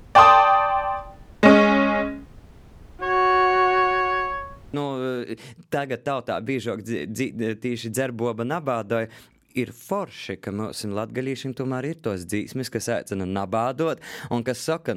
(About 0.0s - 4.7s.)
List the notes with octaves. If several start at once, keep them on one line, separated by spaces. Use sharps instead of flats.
D5 G5 A5 C6 D#6
G#3 C#4
F#4 C#5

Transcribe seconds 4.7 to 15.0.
nu, tagad tautā biežāk tīši dzerboba nabādai, ir forši, ka mums latgadījušiem tomēr ir tos dzīsmes, kas aicina nabādot, un kas saka,